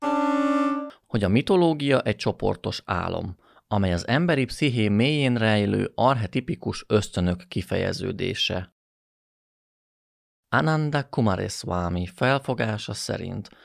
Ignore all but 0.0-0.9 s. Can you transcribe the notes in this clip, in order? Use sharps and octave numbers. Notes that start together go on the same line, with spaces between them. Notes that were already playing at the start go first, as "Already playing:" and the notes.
C#4 D4